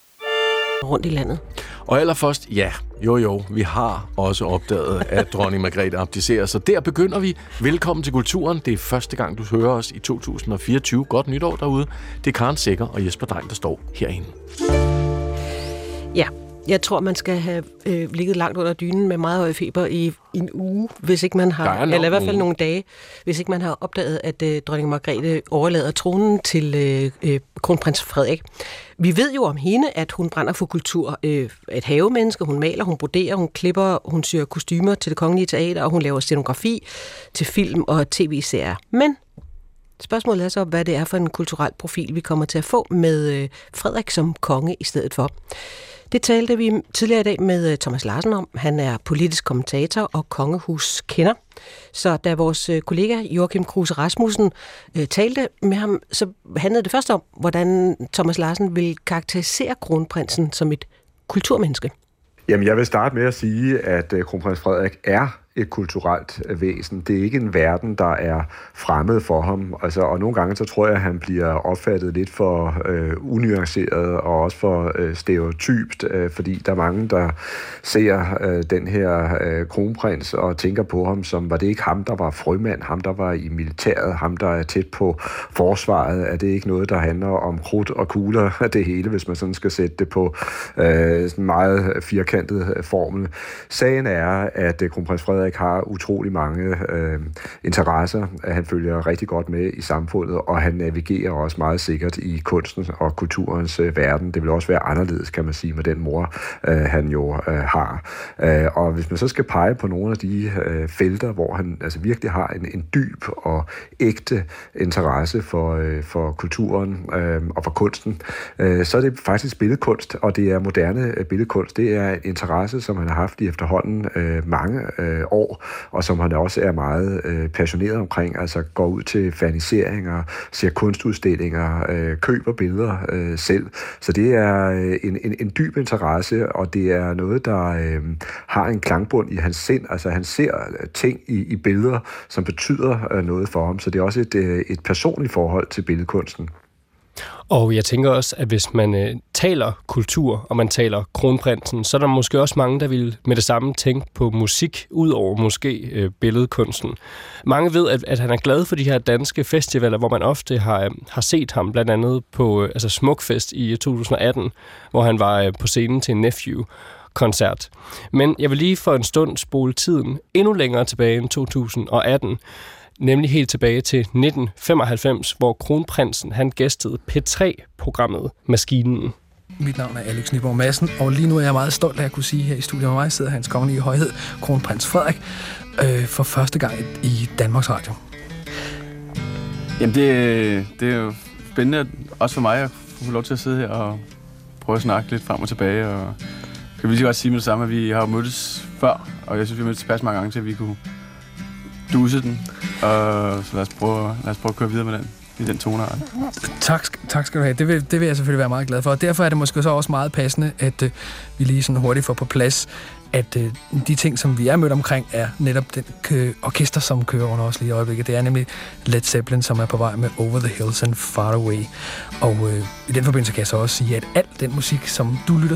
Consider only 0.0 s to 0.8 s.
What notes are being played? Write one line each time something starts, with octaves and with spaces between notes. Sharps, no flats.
A4 D5 F5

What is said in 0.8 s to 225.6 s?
rundt i landet? Og allerførst, ja, jo jo, vi har også opdaget, at dronning Margrethe abdicerer, så der begynder vi. Velkommen til Kulturen. Det er første gang, du hører os i 2024. Godt nytår derude. Det er Karen Sikker og Jesper Dein, der står herinde. Ja, jeg tror, man skal have øh, ligget langt under dynen med meget høj feber i, i en uge, hvis ikke man har, eller i hvert fald nogle dage, hvis ikke man har opdaget, at øh, dronning Margrethe overlader tronen til øh, øh, kronprins Frederik. Vi ved jo om hende, at hun brænder for kultur. Øh, et havemenneske, hun maler, hun broderer, hun klipper, hun syr kostymer til det kongelige teater, og hun laver scenografi til film og tv-serier. Men Spørgsmålet er så, hvad det er for en kulturel profil, vi kommer til at få med øh, Frederik som konge i stedet for. Det talte vi tidligere i dag med øh, Thomas Larsen om. Han er politisk kommentator og kongehus kender. Så da vores øh, kollega Joachim Kruse Rasmussen øh, talte med ham, så handlede det først om, hvordan Thomas Larsen vil karakterisere kronprinsen som et kulturmenneske. Jamen, jeg vil starte med at sige, at kronprins Frederik er et kulturelt øh, væsen. Det er ikke en verden, der er fremmed for ham. Altså, og nogle gange så tror jeg, at han bliver opfattet lidt for øh, unuanceret og også for øh, stereotypt, øh, fordi der er mange, der ser øh, den her øh, kronprins og tænker på ham som, var det ikke ham, der var frømand, ham, der var i militæret, ham, der er tæt på forsvaret? Er det ikke noget, der handler om krudt og kugler det hele, hvis man sådan skal sætte det på øh, en meget firkantet øh, formel? Sagen er, at øh, kronprins Frederik Frederik har utrolig mange øh, interesser. Han følger rigtig godt med i samfundet, og han navigerer også meget sikkert i kunsten og kulturens øh, verden. Det vil også være anderledes, kan man sige, med den mor, øh, han jo øh, har. Øh, og hvis man så skal pege på nogle af de øh, felter, hvor han altså virkelig har en, en dyb og ægte interesse for, øh, for kulturen øh, og for kunsten, øh, så er det faktisk billedkunst, og det er moderne øh, billedkunst. Det er en interesse, som han har haft i efterhånden øh, mange øh, år, og som han også er meget øh, passioneret omkring, altså går ud til faniseringer, ser kunstudstillinger, øh, køber billeder øh, selv. Så det er øh, en, en, en dyb interesse, og det er noget, der øh, har en klangbund i hans sind. Altså han ser øh, ting i, i billeder, som betyder øh, noget for ham, så det er også et, øh, et personligt forhold til billedkunsten. Og jeg tænker også, at hvis man øh, taler kultur, og man taler kronprinsen, så er der måske også mange, der vil med det samme tænke på musik, ud over måske øh, billedkunsten. Mange ved, at, at han er glad for de her danske festivaler, hvor man ofte har, øh, har set ham, blandt andet på øh, altså Smukfest i øh, 2018, hvor han var øh, på scenen til en Nephew koncert. Men jeg vil lige for en stund spole tiden endnu længere tilbage end 2018, nemlig helt tilbage til 1995, hvor kronprinsen han gæstede P3-programmet Maskinen. Mit navn er Alex Nyborg Madsen, og lige nu er jeg meget stolt af at kunne sige, her i studiet med mig sidder hans kongelige højhed, kronprins Frederik, øh, for første gang i Danmarks Radio. Jamen, det, det er jo spændende, også for mig, at få lov til at sidde her og prøve at snakke lidt frem og tilbage. Og kan vi lige godt sige med det samme, at vi har mødtes før, og jeg synes, vi har mødtes tilpas mange gange til, at vi kunne duse den. Og så lad os prøve, lad os prøve at køre videre med den i den tonart. Tak, tak skal du have. Det vil, det vil jeg selvfølgelig være meget glad for. Og derfor er det måske så også meget passende, at uh, vi lige sådan hurtigt får på plads, at uh, de ting, som vi er mødt omkring, er netop den kø- orkester, som kører under os lige i øjeblikket. Det er nemlig Led Zeppelin, som er på vej med Over the Hills and Far Away. Og uh, i den forbindelse kan jeg så også sige, at al den musik, som du lytter